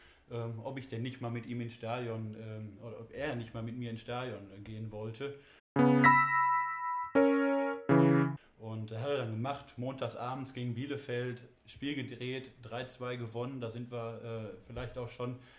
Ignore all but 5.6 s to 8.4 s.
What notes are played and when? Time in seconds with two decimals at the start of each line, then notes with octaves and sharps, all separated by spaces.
5.76 C#3 B3
6.04 B5 E6 A#6 B6
7.15 C#4 A#4 C#5
7.89 C#3 E3